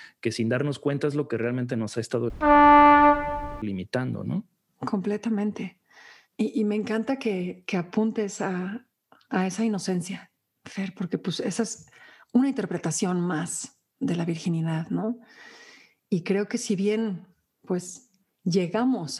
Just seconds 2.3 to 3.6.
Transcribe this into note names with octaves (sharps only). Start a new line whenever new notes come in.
D4